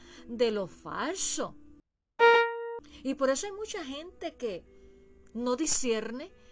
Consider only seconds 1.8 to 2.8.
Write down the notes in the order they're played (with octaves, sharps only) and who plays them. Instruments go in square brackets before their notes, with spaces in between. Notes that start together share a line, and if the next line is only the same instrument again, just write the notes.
[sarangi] A#4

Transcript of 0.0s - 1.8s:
de lo falso.